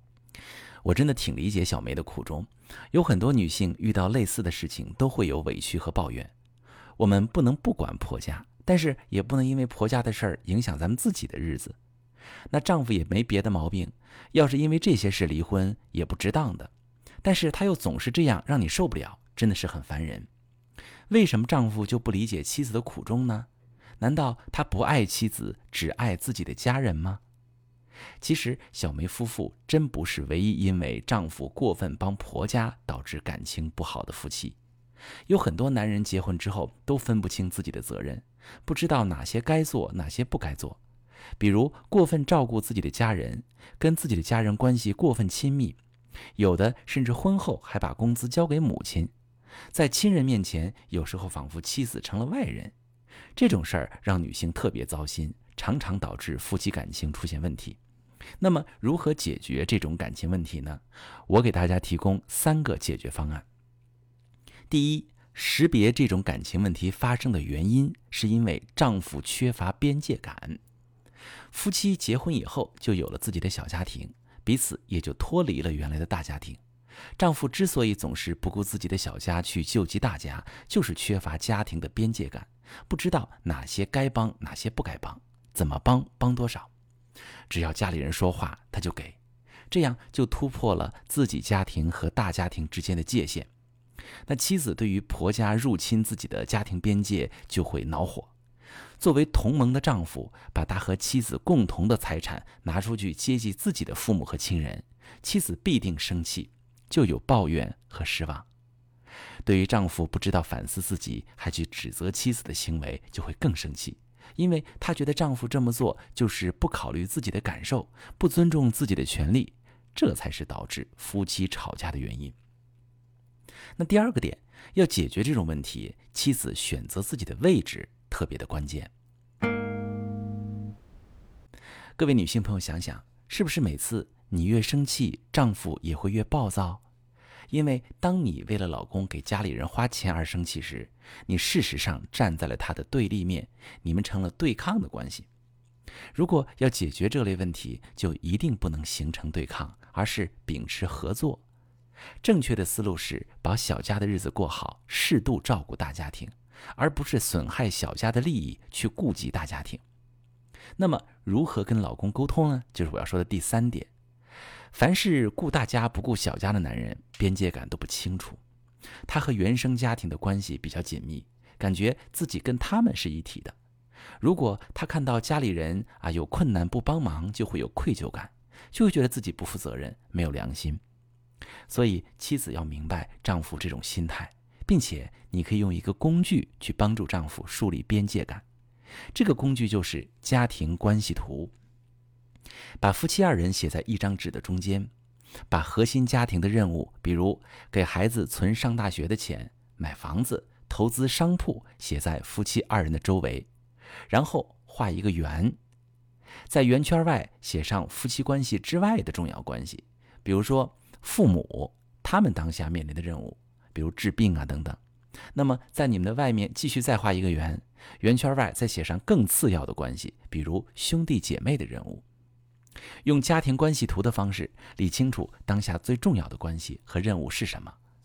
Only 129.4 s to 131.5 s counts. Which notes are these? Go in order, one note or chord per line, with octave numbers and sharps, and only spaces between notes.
G#2 A#3